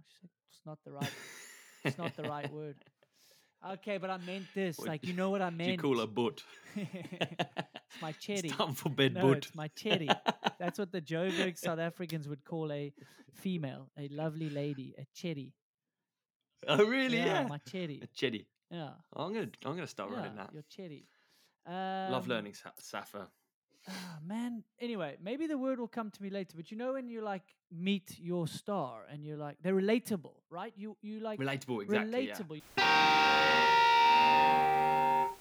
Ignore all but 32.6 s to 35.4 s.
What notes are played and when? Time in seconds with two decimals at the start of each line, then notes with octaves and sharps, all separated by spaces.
32.78 G4 A#4